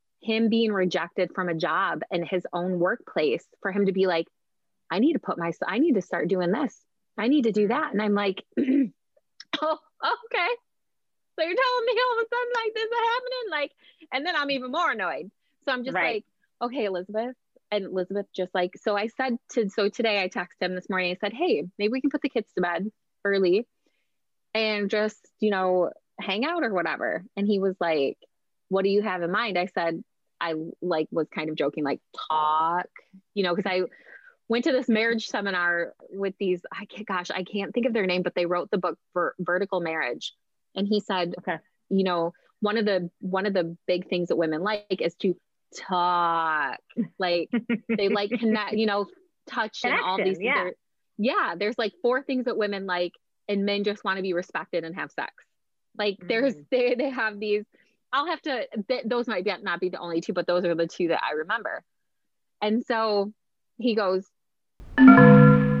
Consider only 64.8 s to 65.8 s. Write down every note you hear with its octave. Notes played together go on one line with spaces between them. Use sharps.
C4
G#3
D3